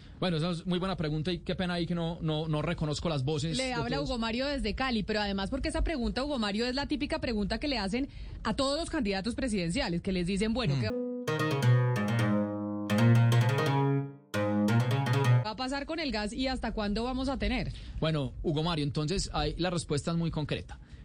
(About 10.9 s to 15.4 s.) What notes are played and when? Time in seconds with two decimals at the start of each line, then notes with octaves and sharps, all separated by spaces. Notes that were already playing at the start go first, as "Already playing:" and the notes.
Already playing: B3
11.28 D#3
11.39 D#3
11.51 C#3
11.62 B2
11.96 G#2
12.08 A#2
12.19 G#2
12.90 G#2
12.98 A#2
13.15 A#2
13.32 A#2
13.41 B2
13.49 C#3
13.58 D#3
13.66 C#3
14.34 G#2
14.68 A#2
14.80 B2
14.91 C#3
15.06 B2
15.13 C#3
15.24 B2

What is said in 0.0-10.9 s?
Bueno, esa es muy buena pregunta y qué pena ahí que no, no, no reconozco las voces. Le habla Hugo Mario desde Cali, pero además porque esa pregunta, Hugo Mario, es la típica pregunta que le hacen a todos los candidatos presidenciales, que les dicen, bueno, ¿qué mm.